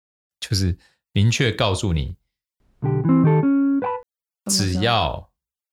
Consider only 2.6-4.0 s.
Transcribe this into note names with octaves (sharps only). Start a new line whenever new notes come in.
B1 D3 G4
E3 C4
D#3 G4 A4
C#4
B4 C5 G5 A5 B5